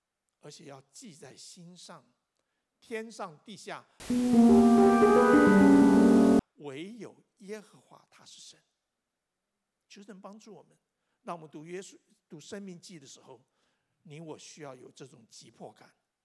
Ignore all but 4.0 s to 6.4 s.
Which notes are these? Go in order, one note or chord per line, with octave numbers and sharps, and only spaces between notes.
B3
A#3
G4
G4
G#4
B4
D4
G3
C#4
A3
A#3